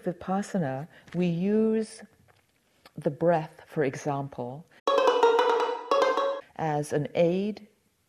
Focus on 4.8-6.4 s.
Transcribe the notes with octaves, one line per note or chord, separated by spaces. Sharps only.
C#5
C5
B4
A#4
B4
A#4
B4
C#5
C5
C#5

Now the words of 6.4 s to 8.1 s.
as an aid